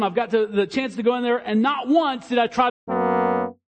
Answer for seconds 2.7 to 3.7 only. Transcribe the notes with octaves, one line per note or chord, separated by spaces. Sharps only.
F#2 F#3 A#3 B3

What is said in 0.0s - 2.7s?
I've got to, the chance to go in there and not once did I try